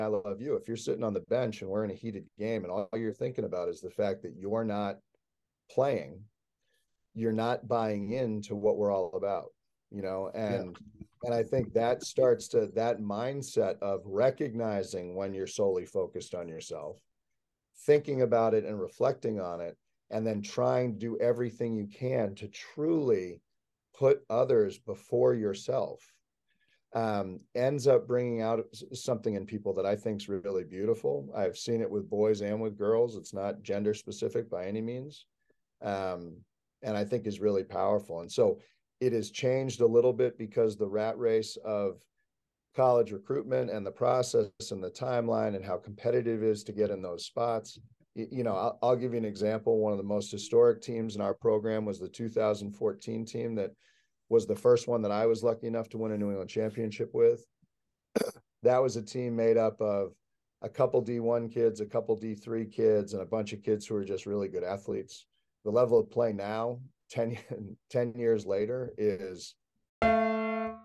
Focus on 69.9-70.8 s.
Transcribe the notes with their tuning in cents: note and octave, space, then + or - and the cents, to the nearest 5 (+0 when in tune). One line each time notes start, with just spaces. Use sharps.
A3 +0 F5 -35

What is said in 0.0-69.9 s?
I love you. If you're sitting on the bench and we're in a heated game and all you're thinking about is the fact that you're not playing, you're not buying into what we're all about, you know? And, yeah. and I think that starts to that mindset of recognizing when you're solely focused on yourself, thinking about it and reflecting on it and then trying to do everything you can to truly put others before yourself um, ends up bringing out something in people that I think is really beautiful. I've seen it with boys and with girls. It's not gender specific by any means. Um, and I think is really powerful. And so it has changed a little bit because the rat race of college recruitment and the process and the timeline and how competitive it is to get in those spots you know, I'll, I'll, give you an example. One of the most historic teams in our program was the 2014 team that was the first one that I was lucky enough to win a New England championship with. that was a team made up of a couple D1 kids, a couple D3 kids, and a bunch of kids who are just really good athletes. The level of play now, 10, 10 years later, is